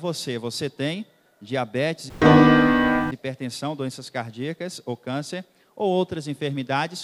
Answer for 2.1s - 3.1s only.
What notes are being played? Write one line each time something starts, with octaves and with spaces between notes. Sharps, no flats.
D#3 B3 D4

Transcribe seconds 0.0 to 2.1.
você. Você tem diabetes,